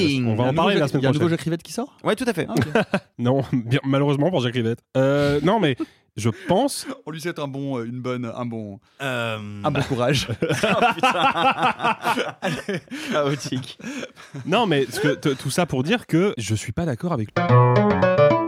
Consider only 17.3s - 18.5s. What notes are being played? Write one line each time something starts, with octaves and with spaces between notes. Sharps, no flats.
F3
B2
G#3
F#2
F#3
D3
E4